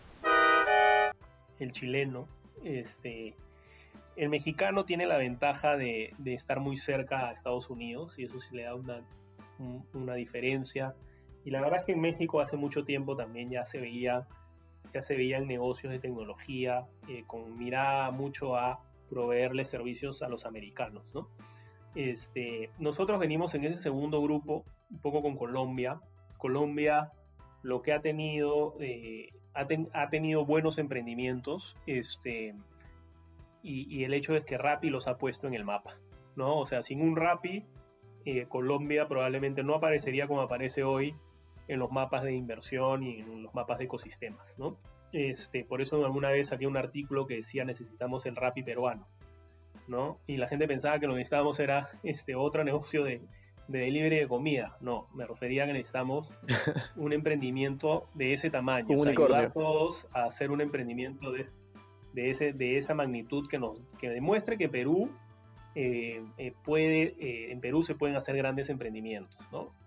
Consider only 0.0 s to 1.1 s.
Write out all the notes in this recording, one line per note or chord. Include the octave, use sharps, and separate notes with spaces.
E4 G4 A#4 B4 D#5 E5
G#4 D5 D#5 F#5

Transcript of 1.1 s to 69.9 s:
el chileno, este, el mexicano tiene la ventaja de, estar muy cerca a Estados Unidos y eso sí le da una, una diferencia. Y la verdad es que en México hace mucho tiempo también ya se veía ya se veían negocios de tecnología eh, con mirada mucho a proveerle servicios a los americanos, ¿no? Este, nosotros venimos en ese segundo grupo, un poco con Colombia. Colombia lo que ha tenido, eh, ha, tenido buenos emprendimientos, este, y, el hecho es que Rappi los ha puesto en el mapa, ¿no? O sea, sin un Rappi, eh, Colombia probablemente no aparecería como aparece hoy en los mapas de inversión y en los mapas de ecosistemas, ¿no? Este, por eso alguna vez saqué un artículo que decía necesitamos el Rappi peruano, ¿no? Y la gente pensaba que lo que necesitábamos era este, otro negocio de, de delivery de comida. No, me refería a que necesitamos un emprendimiento de ese tamaño. O sea, ayudar a todos a hacer un emprendimiento de, de, ese, de esa magnitud que, nos, que demuestre que Perú eh, eh, puede, eh, en Perú se pueden hacer grandes emprendimientos, ¿no?